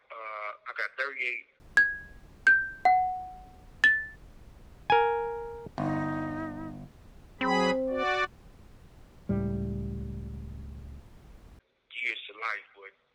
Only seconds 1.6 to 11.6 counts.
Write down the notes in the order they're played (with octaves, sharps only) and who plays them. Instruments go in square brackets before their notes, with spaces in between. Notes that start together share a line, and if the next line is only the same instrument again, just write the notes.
[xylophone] G#6
G6
F#5
A6
[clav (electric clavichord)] A#4 G#5
[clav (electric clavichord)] G1 [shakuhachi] D#4
[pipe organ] F#3 G#4 B5 [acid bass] C4
[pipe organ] F#4 D5
[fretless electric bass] C#2 A2 G3